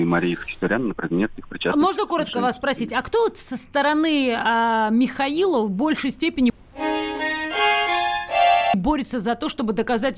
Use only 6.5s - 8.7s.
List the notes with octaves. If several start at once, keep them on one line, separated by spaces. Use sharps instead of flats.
C#4 D#4 G#4
D#4 A#6
G#4 F5 C#6 F6 G6 C7
F4 G#5 A6
C#5 D5 E5 F5 G5 A5